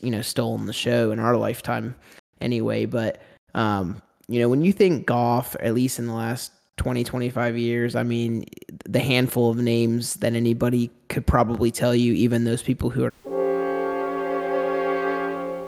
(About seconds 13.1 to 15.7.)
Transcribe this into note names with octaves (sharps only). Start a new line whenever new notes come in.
F3 C#4 G4 A4 C5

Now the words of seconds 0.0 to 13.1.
you know stolen the show in our lifetime anyway. But um, you know when you think golf, at least in the last 20, 25 years, I mean the handful of names that anybody could probably tell you, even those people who are